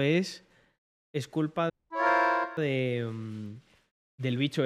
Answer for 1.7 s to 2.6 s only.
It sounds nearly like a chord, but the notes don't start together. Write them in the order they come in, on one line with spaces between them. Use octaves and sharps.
E4 C#5 F4 A#4 C5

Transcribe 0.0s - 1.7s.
es, es culpa